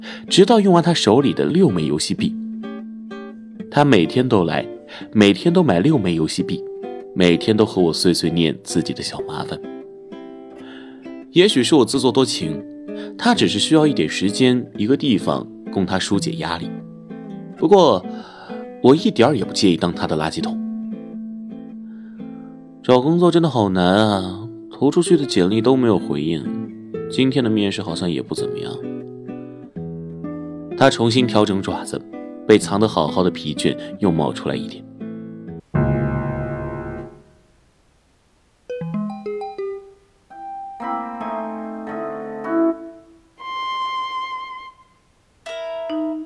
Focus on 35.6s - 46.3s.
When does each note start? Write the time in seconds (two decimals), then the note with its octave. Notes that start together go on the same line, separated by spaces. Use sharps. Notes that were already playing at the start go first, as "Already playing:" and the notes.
35.74 D1 C#2 A#2
38.70 B4
38.81 E3
38.94 G#3
39.10 G5
39.26 G#4
39.41 G5
39.58 G4
40.30 G5
40.80 A#3 C4 B5
41.20 A3 D#4 C5 G#5
41.87 D3 A3 D#5
42.44 C#4 E4 F#4
43.42 C6
45.46 E4 A#4
45.90 D#4